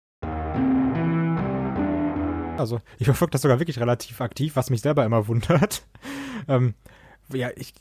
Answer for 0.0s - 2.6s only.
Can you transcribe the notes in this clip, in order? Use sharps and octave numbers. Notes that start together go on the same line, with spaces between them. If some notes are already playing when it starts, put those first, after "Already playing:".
D#2
C#2 A#2 C4
E3
C2 F3 G3
E2 A#3 D4
E2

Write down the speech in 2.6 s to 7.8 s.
Also, ich verfolge das sogar wirklich relativ aktiv, was mich selber immer wundert. Ähm, ja, ich,